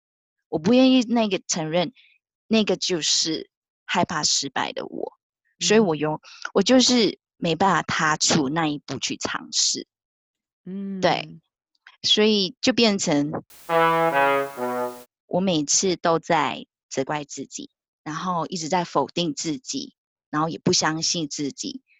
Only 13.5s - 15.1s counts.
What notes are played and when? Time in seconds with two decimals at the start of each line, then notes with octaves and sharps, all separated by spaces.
13.70 E3
14.12 C#3
14.57 B2